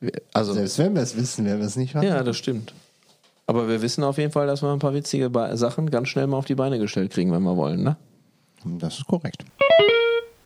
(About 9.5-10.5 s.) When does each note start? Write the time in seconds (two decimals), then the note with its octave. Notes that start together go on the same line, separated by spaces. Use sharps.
9.61 C#5
9.70 E5
9.79 G#4
9.89 A#4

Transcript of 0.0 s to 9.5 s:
also, Selbst wenn wir es wissen, werden wir es nicht haben. ja, das stimmt. Aber wir wissen auf jeden Fall, dass wir ein paar witzige Be Sachen ganz schnell mal auf die Beine gestellt kriegen, wenn wir wollen, ne? Das ist korrekt.